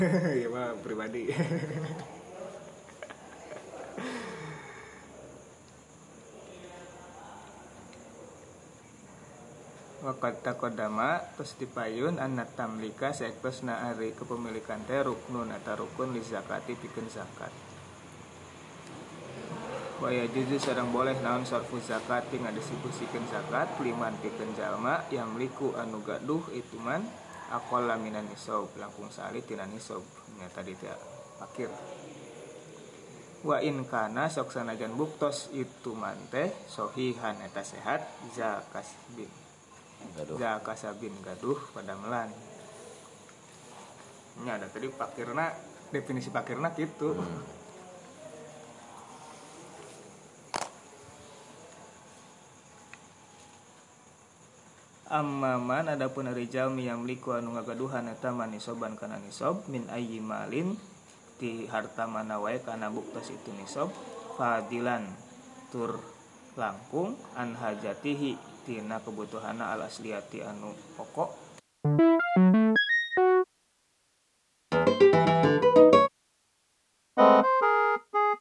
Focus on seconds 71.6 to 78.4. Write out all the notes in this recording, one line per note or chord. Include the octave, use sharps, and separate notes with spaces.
D3
E4
F5
F#3
A3
G#6
A#6
F#4
E2
C5
G4
E3
E3
D3
B4
D#4
C#5
G#3 A3 C4 B4 D#5 F#5
C5
G#4 A#4
G#4